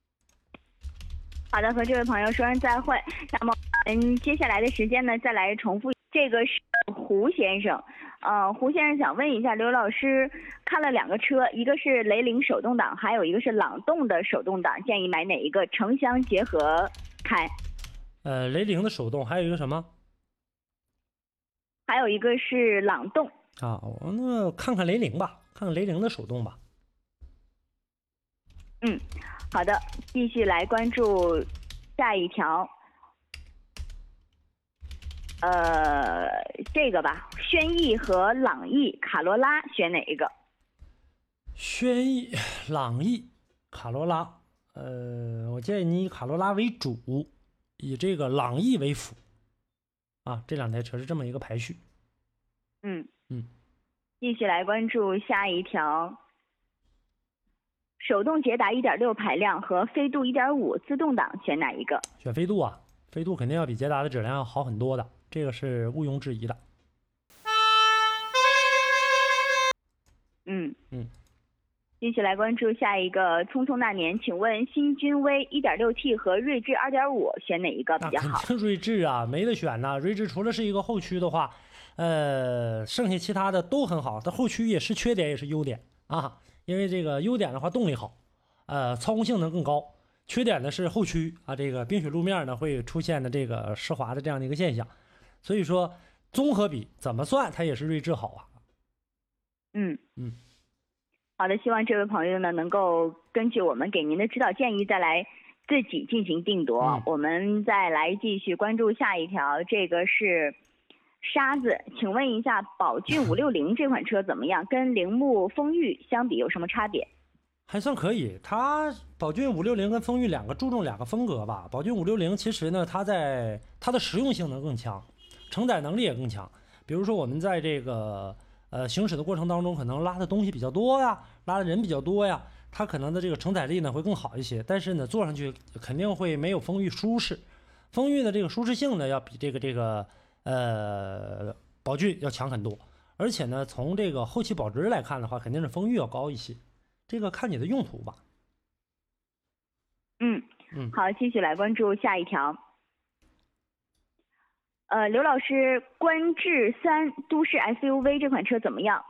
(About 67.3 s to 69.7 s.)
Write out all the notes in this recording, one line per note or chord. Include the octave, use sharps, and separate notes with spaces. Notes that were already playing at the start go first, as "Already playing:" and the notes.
A4
C5
C#5
C5
C#5
C5
C#5
C5
C#5
C5
C#5
C5
C#5
C5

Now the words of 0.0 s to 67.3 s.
好的，和这位朋友说声再会。那么，嗯，接下来的时间呢，再来重复。这个是胡先生，呃，胡先生想问一下刘老师，看了两个车，一个是雷凌手动挡，还有一个是朗动的手动挡，建议买哪一个？城乡结合开，呃，雷凌的手动，还有一个什么还有一个是朗动。啊？我那看看雷凌吧，看看雷凌的手动吧。嗯，好的，继续来关注下一条。呃，这个吧，轩逸和朗逸、卡罗拉选哪一个？轩逸、朗逸、卡罗拉，呃，我建议你以卡罗拉为主，以这个朗逸为辅，啊，这两台车是这么一个排序。嗯嗯，继续来关注下一条。手动捷达1.6排量和飞度1.5自动挡选哪一个？选飞度啊，飞度肯定要比捷达的质量要好很多的，这个是毋庸置疑的。